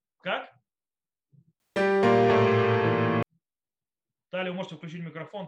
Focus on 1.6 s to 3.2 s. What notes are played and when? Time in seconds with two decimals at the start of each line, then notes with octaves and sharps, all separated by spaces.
1.76 G3 G4
2.03 A#2 A#3
2.30 A2 A3
2.84 E3